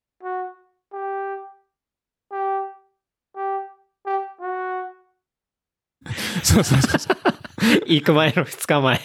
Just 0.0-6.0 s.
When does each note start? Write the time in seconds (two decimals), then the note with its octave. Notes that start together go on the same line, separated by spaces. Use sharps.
0.23 F#4
0.93 G4
2.32 G4
3.36 G4
4.06 G4
4.41 F#4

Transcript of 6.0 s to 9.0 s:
そうそうそうそう。行く前の2日前。